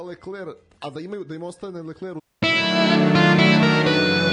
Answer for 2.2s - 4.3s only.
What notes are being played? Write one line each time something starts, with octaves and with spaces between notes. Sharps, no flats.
D#3 F#3 A3 D4 E4
F4
E4
A#4
F#2 C#3 E3 B4